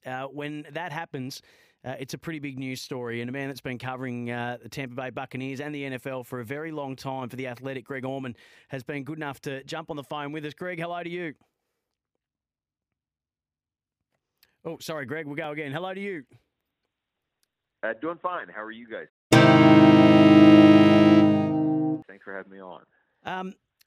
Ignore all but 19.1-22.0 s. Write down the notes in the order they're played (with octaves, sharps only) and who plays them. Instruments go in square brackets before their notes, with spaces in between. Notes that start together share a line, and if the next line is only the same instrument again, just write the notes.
[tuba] G#2 [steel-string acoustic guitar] C3 D#3 [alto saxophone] D#4 [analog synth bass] E4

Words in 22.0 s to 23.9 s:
Thanks for having me on. Um,